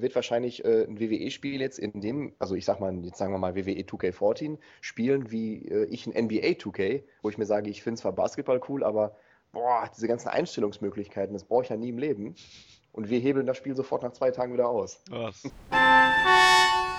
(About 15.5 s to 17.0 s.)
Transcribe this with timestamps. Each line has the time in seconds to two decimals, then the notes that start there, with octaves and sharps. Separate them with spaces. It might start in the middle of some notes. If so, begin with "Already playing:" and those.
15.73 C4 A5
16.26 F#4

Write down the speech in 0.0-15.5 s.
wird wahrscheinlich äh, ein WWE-Spiel jetzt in dem, also ich sag mal, jetzt sagen wir mal WWE 2K14 spielen, wie äh, ich ein NBA 2K, wo ich mir sage, ich finde zwar Basketball cool, aber boah, diese ganzen Einstellungsmöglichkeiten, das brauche ich ja nie im Leben. Und wir hebeln das Spiel sofort nach zwei Tagen wieder aus. Ja, das